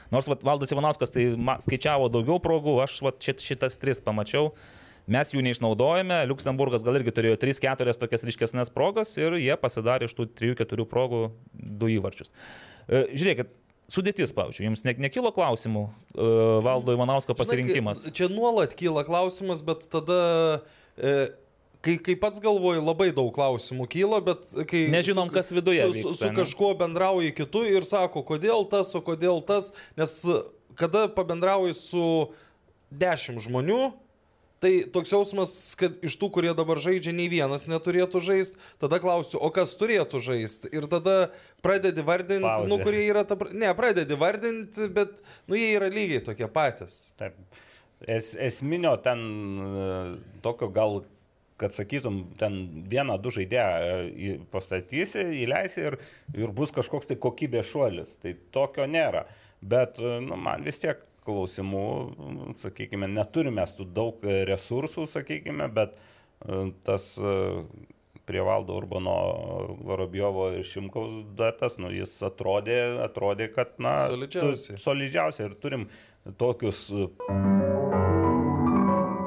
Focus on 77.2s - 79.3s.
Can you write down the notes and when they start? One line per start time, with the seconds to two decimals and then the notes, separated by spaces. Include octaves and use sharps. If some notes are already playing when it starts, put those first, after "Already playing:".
Already playing: B4
77.28 G2
77.44 G3
77.59 G3 C#5
77.75 C#3
77.92 F#2
78.07 E3
78.24 E2 B5
78.39 D3
78.55 E2 B5
78.66 D6
78.72 G3 C#6
78.87 F#3 B5
79.04 F#3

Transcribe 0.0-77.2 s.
Nors vat, Valdas Ivanauskas tai ma, skaičiavo daugiau progų, aš vat, šit, šitas tris pamačiau. Mes jų neišnaudojame, Luxemburgas gal irgi turėjo 3-4 tokias ryškesnės progas ir jie pasidarė iš tų 3-4 progų du įvarčius. E, Žiūrėkit, sudėtis, pavyzdžiui, jums ne, nekilo klausimų e, Valdo Ivanausko pasirinkimas. Žinai, čia nuolat kyla klausimas, bet tada... E, Kai, kai pats galvoju, labai daug klausimų kyla, bet kai... Nežinom, su- kas viduje Su, su, vyksta, su ne? kažkuo bendrauji kitu ir sako, kodėl tas, o kodėl tas, nes kada pabendrauji su dešimt žmonių, tai toks jausmas, kad iš tų, kurie dabar žaidžia, nei vienas neturėtų žaisti, tada klausiu, o kas turėtų žaisti. Ir tada pradedi vardinti, Pauzė. nu, kurie yra ta... Ne, pradedi vardinti, bet, nu, jie yra lygiai tokie patys. Taip. Es, esminio ten e, tokio gal, kad sakytum, ten vieną, du žaidėją e, pastatysi, įleisi ir, ir bus kažkoks tai kokybės šuolis. Tai tokio nėra. Bet e, nu, man vis tiek klausimų, m, sakykime, neturime tų daug e, resursų, sakykime, bet e, tas e, prie valdo Urbano Varobjovo ir Šimkaus duetas, nu, jis atrodė, atrodė kad, na, tu- Solidžiausiai. solidžiausiai ir turim tokius